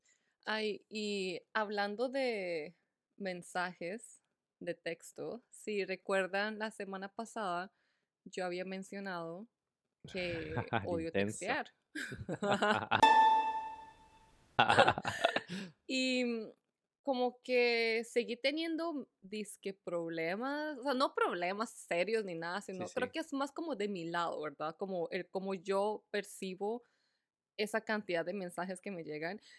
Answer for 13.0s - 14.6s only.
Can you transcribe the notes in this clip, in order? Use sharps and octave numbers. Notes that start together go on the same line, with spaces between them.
A5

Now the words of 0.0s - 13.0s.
Ay, y hablando de mensajes de texto, si recuerdan la semana pasada, yo había mencionado que odio textear.